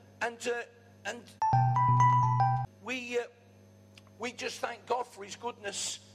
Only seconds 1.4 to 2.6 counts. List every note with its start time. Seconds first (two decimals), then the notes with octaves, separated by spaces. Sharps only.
1.42 A5
1.53 B2 G5
1.76 B5
1.89 B2
2.00 B5
2.13 B5
2.23 B2 A5
2.40 G5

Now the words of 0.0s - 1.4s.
and, uh, and